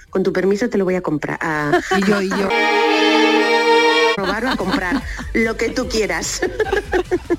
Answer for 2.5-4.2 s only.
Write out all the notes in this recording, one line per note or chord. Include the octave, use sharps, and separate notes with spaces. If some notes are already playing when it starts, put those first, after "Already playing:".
Already playing: A#3 D#4 G#4 A#4
A4
A#4
A3